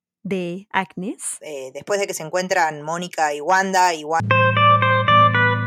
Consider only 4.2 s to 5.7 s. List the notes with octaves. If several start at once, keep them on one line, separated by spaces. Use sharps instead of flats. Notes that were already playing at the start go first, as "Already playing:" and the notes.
Already playing: A2 E3 G3
C5
D5
C5
A2 E3 G3 B3 D5
B4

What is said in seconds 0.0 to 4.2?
de Agnes. Eh, después de que se encuentran Mónica y Wanda, y,